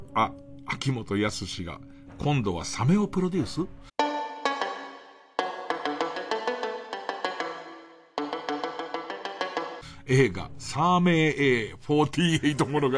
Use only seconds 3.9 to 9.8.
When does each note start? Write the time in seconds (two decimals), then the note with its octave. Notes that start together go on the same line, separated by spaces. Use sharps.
3.99 D4
4.45 C#4
4.61 G3
5.39 F#3
5.70 E3
5.85 D3
6.01 E3
6.16 F#3
6.31 A3
6.47 B3
6.63 A3
6.93 G3
7.09 G3
7.24 F#3
7.40 E3
8.18 D3
8.33 E3
8.49 D3
8.64 E3
8.79 E3
8.94 E3
9.10 G3
9.25 G3
9.41 F#3
9.57 E3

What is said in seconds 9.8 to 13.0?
映画、サーメー A48 物語。